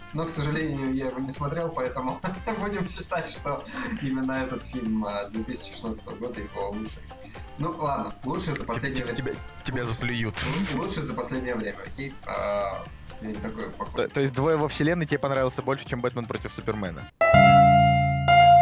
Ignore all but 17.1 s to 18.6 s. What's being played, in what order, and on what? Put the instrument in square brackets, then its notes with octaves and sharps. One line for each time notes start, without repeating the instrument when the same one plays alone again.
[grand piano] E5
[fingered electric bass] E2 C#3 G3 C#4 [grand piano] F5
[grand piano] F5